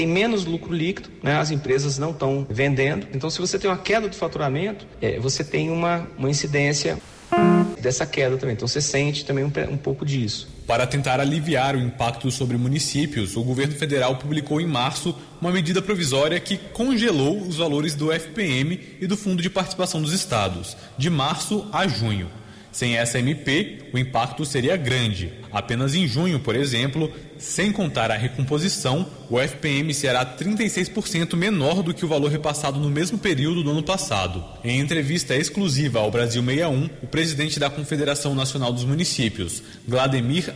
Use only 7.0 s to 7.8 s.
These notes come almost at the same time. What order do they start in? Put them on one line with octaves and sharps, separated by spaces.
F4 G#3 F3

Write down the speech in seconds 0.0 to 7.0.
menos lucro líquido, né? as empresas não estão vendendo. Então, se você tem uma queda do faturamento, é, você tem uma, uma incidência